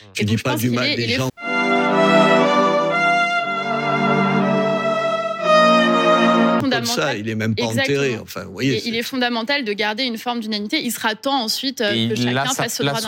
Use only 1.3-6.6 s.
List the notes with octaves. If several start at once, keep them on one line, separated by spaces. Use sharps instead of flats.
E3 G3 B3 D4 F5
E5
D5
F5
D3 G3 A#3 F5
E5
F3 A#3 C#4 D#5
D#5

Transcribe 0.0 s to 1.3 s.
Tu Et dis donc, je pas pense du qu'il mal est- des il est gens